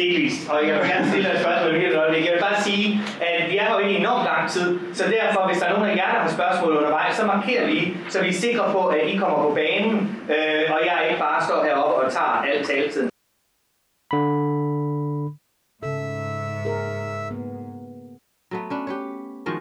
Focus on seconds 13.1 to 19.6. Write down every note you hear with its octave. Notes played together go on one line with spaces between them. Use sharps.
D3 B5
G#2 C#3 A4 E5 E6
G#4 A#4
A#3 B3
F#3 A3 B3
C#4 D4 B4
G4 B4 C#5
D#3 F3 G#3 F#4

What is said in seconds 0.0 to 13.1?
delvist, og jeg vil gerne stille et spørgsmål helt øjeblik. Jeg vil bare sige, at vi er jo i enormt lang tid, så derfor, hvis der er nogen af jer, der har spørgsmål undervejs, så markerer vi, så vi er sikre på, at I kommer på banen, øh, og jeg ikke bare står heroppe og tager al taletiden,